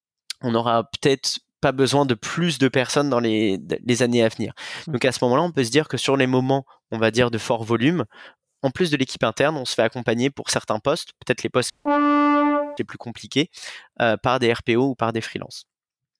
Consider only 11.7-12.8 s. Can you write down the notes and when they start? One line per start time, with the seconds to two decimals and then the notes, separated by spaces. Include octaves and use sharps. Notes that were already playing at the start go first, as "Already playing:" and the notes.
11.87 D4